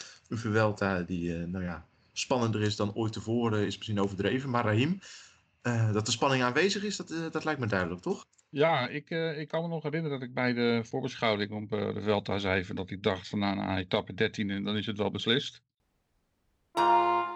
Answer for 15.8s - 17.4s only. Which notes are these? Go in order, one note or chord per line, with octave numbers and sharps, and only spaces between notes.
G#2 F4 A#5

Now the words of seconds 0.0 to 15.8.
Een Vuelta die, uh, nou ja, spannender is dan ooit tevoren, is misschien overdreven. Maar Rahim, dat de spanning aanwezig is, dat, dat lijkt me duidelijk, toch? Ja, ik, ik kan me nog herinneren dat ik bij de voorbeschouwing op de Vuelta zei dat ik dacht van nou, na etappe 13 en dan is het wel beslist.